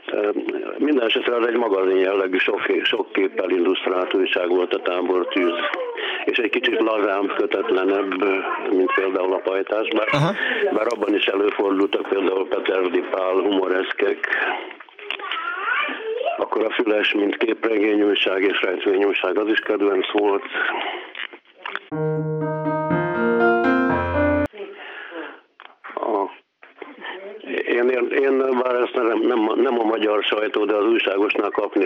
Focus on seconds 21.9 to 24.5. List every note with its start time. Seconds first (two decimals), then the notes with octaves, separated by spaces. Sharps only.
21.92 D#3
22.17 D#3
22.41 D#4
22.65 D#4
22.90 F3
23.14 A#3
23.40 F4
23.64 C4
23.89 F2
24.14 D4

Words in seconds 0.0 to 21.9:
Minden esetre egy magazin jellegű, sok, sok képpel illusztrált újság volt a tábortűz, és egy kicsit lazább, kötetlenebb, mint például a pajtás, bár, bár abban is előfordultak például Peter Pál humoreszkek, akkor a Füles, mint képregényújság és rejtvényújság, az is kedvenc volt.